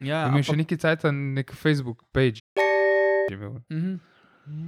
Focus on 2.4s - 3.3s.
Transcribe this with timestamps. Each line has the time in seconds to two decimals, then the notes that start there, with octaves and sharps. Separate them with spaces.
2.57 G4 D5 A5 A#6 C#7